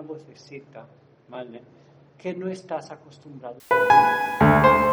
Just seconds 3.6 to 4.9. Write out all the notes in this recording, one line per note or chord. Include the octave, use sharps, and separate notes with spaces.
B4
G#5
D2
C5